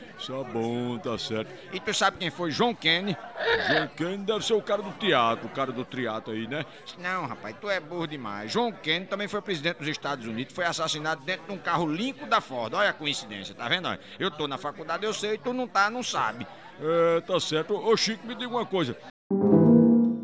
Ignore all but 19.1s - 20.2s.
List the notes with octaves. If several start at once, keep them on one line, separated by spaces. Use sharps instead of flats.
G3
G#2
E3
A#3